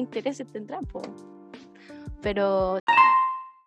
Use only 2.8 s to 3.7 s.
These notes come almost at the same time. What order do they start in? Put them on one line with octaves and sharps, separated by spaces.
A#5 A5 C6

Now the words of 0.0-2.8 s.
intereses tendrán. Pero